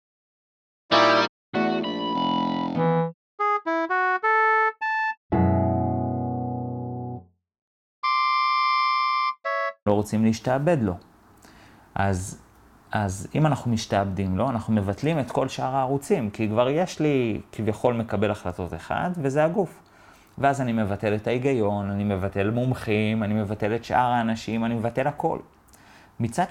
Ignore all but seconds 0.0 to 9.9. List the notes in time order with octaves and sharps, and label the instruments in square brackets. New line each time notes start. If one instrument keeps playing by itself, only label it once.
[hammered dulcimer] A#2 D#4 C#6 [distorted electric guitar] G3 [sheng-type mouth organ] E4 D5
[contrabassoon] E2 [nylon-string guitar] A3 D5 E5 [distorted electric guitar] F#4
[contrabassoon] A#1 [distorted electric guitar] B5
[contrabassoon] F1
[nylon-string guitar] D#3 B3 [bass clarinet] E3
[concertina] G#4
E4
F#4
A4
A5
[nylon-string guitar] F#2 B2 G#3 E4 E5
[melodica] C6 D6
C#5 E5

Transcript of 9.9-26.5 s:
לא רוצים להשתעבד לו. אז, אז אם אנחנו משתעבדים לו, אנחנו מבטלים את כל שאר הערוצים, כי כבר יש לי כביכול מקבל החלטות אחד, וזה הגוף. ואז אני מבטל את ההיגיון, אני מבטל מומחים, אני מבטל את שאר האנשים, אני מבטל הכל. מצד